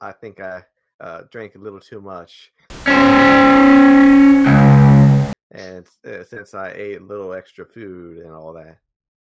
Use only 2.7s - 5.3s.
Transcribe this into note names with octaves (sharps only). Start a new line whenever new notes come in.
C#4 C5
C#2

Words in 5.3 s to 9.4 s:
and uh, since I ate a little extra food and all that,